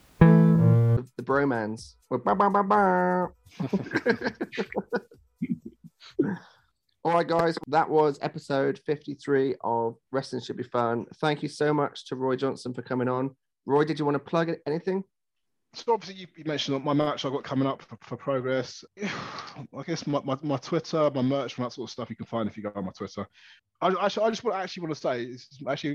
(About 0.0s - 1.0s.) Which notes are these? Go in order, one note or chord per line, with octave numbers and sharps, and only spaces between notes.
E3 A3
A#2